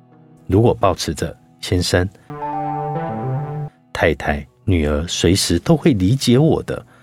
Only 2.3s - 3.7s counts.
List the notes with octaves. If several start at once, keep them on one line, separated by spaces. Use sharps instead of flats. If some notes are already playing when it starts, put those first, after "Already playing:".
Already playing: D3
A5
G5
E3
A2
C3
D3